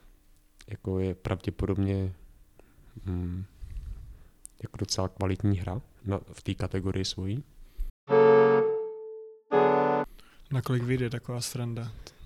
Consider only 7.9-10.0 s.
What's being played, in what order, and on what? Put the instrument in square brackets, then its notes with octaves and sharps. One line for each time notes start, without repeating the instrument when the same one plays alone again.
[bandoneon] C#3 F#3 A#3 [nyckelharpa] A4
[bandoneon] D3 F#3 B3 D4 [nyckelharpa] G#4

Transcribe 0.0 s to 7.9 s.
jako je pravděpodobně hm, jako docela kvalitní hra na, v té kategorii svojí.